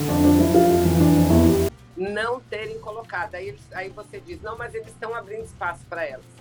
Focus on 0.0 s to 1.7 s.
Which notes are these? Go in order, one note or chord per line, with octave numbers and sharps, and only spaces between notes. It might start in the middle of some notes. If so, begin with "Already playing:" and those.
Already playing: D3
F2 D4
F3 D4
F3 E4
F3 F4
F2
E3
E3 D4
F2
E2 E4
G4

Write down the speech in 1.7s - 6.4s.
não terem colocado. Aí, aí você diz, não, mas eles estão abrindo espaço para elas.